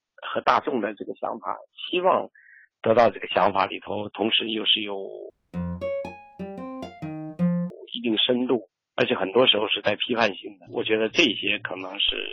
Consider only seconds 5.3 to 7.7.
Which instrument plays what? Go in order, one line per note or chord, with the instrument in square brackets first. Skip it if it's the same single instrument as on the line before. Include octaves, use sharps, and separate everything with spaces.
[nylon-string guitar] F2
C#5
G#5
G3
C4
F5
D#3
F3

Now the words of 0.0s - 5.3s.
和大众的这个想法，希望。得到这个想法里头，同时又是有